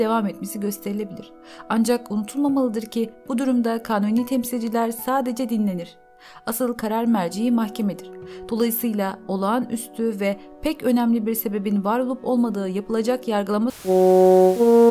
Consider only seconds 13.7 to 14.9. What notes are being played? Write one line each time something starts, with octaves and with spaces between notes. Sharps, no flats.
F#3
A#3